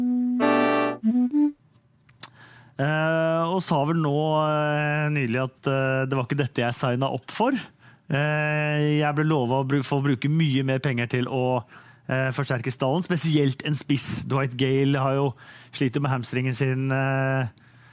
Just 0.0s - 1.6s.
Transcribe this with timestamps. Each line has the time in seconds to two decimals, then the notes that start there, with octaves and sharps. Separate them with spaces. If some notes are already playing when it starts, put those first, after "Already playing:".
Already playing: B3
0.39 B2 A3 D4 G4
1.03 A3
1.13 B3
1.32 D4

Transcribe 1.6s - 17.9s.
Eh, og sa vel nå eh, nylig at eh, det var ikke dette jeg signa opp for. Jeg ble lova å få bruke mye mer penger til å forsterke stallen. Spesielt en spiss. Dwight Gale har jo sliter med hamstringen sin eh,